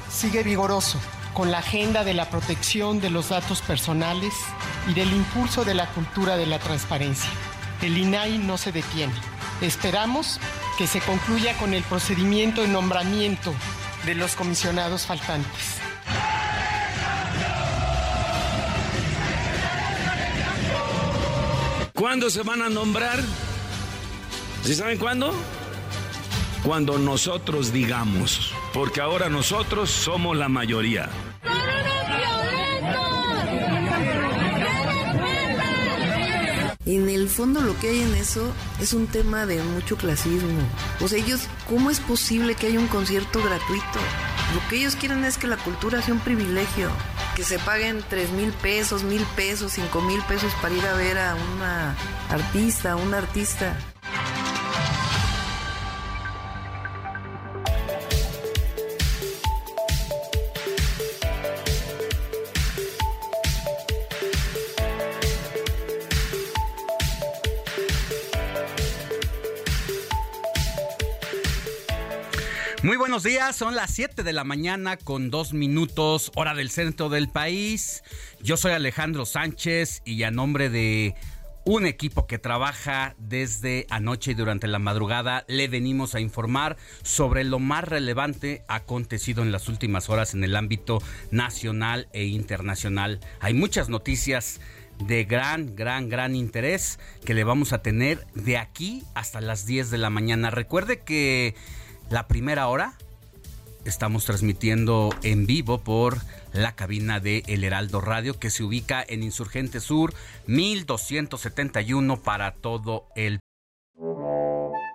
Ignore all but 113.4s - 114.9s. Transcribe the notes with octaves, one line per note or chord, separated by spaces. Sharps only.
E2
D2
A5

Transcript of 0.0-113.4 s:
sigue vigoroso con la agenda de la protección de los datos personales y del impulso de la cultura de la transparencia. El INAI no se detiene. Esperamos que se concluya con el procedimiento de nombramiento de los comisionados faltantes. ¿Cuándo se van a nombrar? ¿Sí saben cuándo? Cuando nosotros digamos, porque ahora nosotros somos la mayoría. En el fondo lo que hay en eso es un tema de mucho clasismo. O sea, ellos, ¿cómo es posible que haya un concierto gratuito? Lo que ellos quieren es que la cultura sea un privilegio, que se paguen tres mil pesos, mil pesos, cinco mil pesos para ir a ver a una artista, a un artista. Buenos días, son las 7 de la mañana con dos minutos, hora del centro del país. Yo soy Alejandro Sánchez y a nombre de un equipo que trabaja desde anoche y durante la madrugada le venimos a informar sobre lo más relevante acontecido en las últimas horas en el ámbito nacional e internacional. Hay muchas noticias de gran, gran, gran interés que le vamos a tener de aquí hasta las 10 de la mañana. Recuerde que la primera hora estamos transmitiendo en vivo por la cabina de El Heraldo Radio que se ubica en Insurgente Sur 1271 para todo el